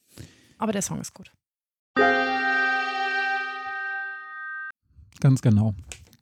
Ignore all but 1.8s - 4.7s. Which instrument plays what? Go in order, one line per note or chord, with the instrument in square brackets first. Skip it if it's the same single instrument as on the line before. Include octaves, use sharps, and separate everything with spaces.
[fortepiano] C4 G#4 F5 [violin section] G4 [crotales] D#6 G6 A#6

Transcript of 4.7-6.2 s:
Ganz genau.